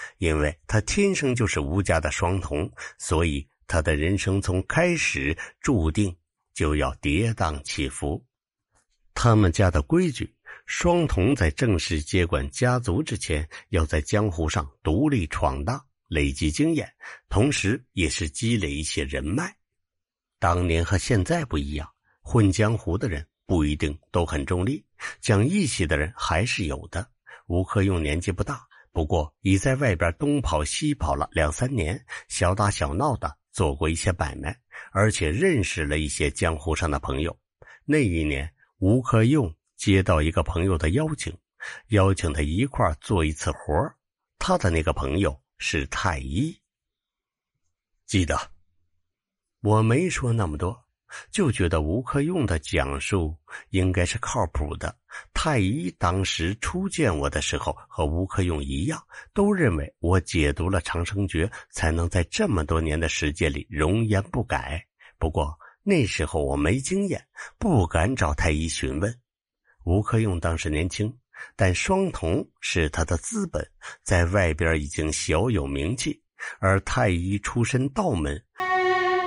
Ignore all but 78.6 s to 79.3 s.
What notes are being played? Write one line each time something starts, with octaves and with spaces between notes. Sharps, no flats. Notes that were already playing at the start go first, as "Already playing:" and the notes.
Already playing: F#4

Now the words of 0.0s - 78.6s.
因为他天生就是吴家的双瞳，所以他的人生从开始注定就要跌宕起伏。他们家的规矩，双瞳在正式接管家族之前，要在江湖上独立闯荡，累积经验，同时也是积累一些人脉。当年和现在不一样，混江湖的人不一定都很中立，讲义气的人还是有的。吴克用年纪不大，不过已在外边东跑西跑了两三年，小打小闹的做过一些买卖，而且认识了一些江湖上的朋友。那一年，吴克用接到一个朋友的邀请，邀请他一块做一次活他的那个朋友是太医。记得，我没说那么多。就觉得吴克用的讲述应该是靠谱的。太医当时初见我的时候，和吴克用一样，都认为我解读了长生诀，才能在这么多年的时间里容颜不改。不过那时候我没经验，不敢找太医询问。吴克用当时年轻，但双瞳是他的资本，在外边已经小有名气。而太医出身道门，